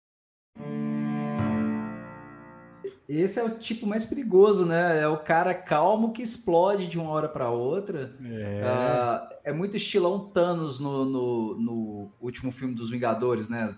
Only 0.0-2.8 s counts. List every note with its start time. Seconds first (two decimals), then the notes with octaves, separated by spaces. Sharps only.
0.57 D3 F3 A3
1.39 A#1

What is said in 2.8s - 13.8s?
Esse é o tipo mais perigoso, né? É o cara calmo que explode de uma hora para outra. É. Uh, é muito estilão Thanos no, no, no, último filme dos Vingadores, né?